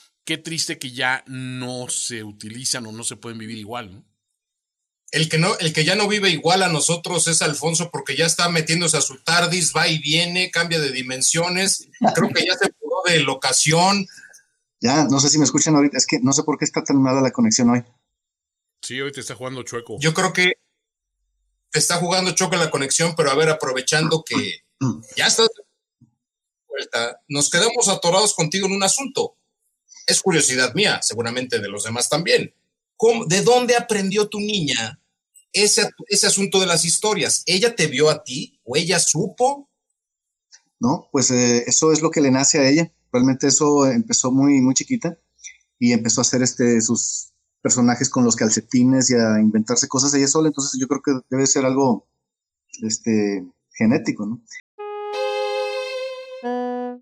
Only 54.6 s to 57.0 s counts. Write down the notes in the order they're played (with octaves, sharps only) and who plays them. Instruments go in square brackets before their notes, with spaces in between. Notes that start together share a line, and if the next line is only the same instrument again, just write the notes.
[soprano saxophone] G#4
[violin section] C5
[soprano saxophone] B3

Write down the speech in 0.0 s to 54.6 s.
qué triste que ya no se utilizan o no se pueden vivir igual, ¿no? El que, no, el que ya no vive igual a nosotros es Alfonso porque ya está metiéndose a su tardis, va y viene, cambia de dimensiones. Creo que ya se de locación. Ya, no sé si me escuchan ahorita. Es que no sé por qué está tan mala la conexión hoy. Sí, hoy te está jugando chueco. Yo creo que te está jugando chueco la conexión, pero a ver, aprovechando que ya estás de vuelta, nos quedamos atorados contigo en un asunto. Es curiosidad mía, seguramente de los demás también. ¿De dónde aprendió tu niña ese, ese asunto de las historias? ¿Ella te vio a ti o ella supo? No, pues eh, eso es lo que le nace a ella. Realmente eso empezó muy, muy chiquita y empezó a hacer este, sus personajes con los calcetines y a inventarse cosas ella sola. Entonces yo creo que debe ser algo este, genético, ¿no?